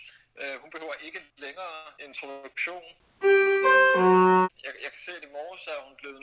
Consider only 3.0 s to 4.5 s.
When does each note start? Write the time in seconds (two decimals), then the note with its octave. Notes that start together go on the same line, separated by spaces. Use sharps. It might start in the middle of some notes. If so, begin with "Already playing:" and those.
3.23 G4
3.64 C5
3.97 F#3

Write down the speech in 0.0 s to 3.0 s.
Øh, hun behøver ikke længere introduktion.